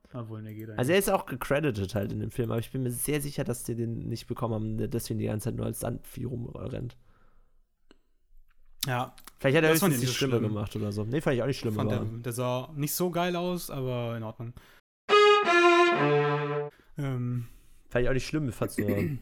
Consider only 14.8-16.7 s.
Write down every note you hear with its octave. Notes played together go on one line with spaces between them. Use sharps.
G#4
F4
D3